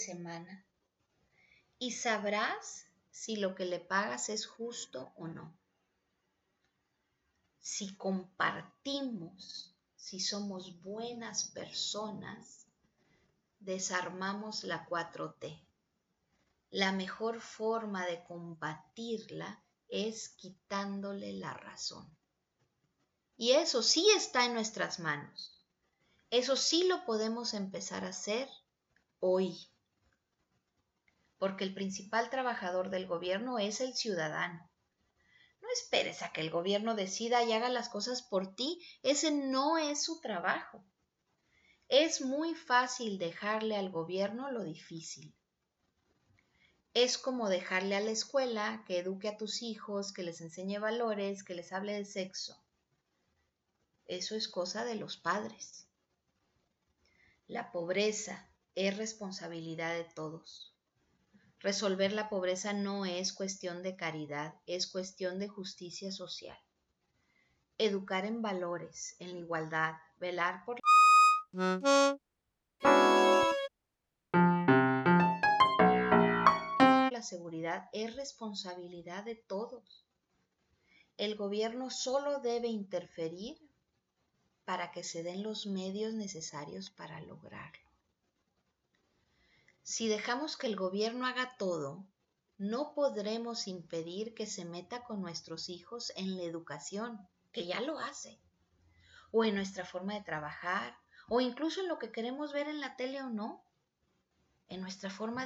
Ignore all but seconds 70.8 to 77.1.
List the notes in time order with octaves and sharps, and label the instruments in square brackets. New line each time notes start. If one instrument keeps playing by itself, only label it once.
[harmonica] D#6
F#3
C#4
[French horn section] G#3 B3 F#4 [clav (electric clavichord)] C#4 D4 [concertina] E4 E6 [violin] C#5
[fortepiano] F3
C3
F3
A5
G#5
C6
B1
A#1
C#6
C4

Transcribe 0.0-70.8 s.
semana y sabrás si lo que le pagas es justo o no. Si compartimos, si somos buenas personas, desarmamos la 4T. La mejor forma de combatirla es quitándole la razón. Y eso sí está en nuestras manos. Eso sí lo podemos empezar a hacer hoy. Porque el principal trabajador del gobierno es el ciudadano. No esperes a que el gobierno decida y haga las cosas por ti. Ese no es su trabajo. Es muy fácil dejarle al gobierno lo difícil. Es como dejarle a la escuela que eduque a tus hijos, que les enseñe valores, que les hable de sexo. Eso es cosa de los padres. La pobreza es responsabilidad de todos. Resolver la pobreza no es cuestión de caridad, es cuestión de justicia social. Educar en valores, en la igualdad, velar por